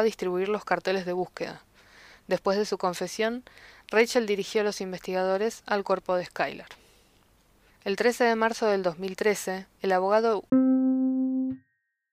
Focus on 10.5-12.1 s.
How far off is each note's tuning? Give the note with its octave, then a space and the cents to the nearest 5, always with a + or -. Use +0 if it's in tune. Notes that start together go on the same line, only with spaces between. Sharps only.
C4 -5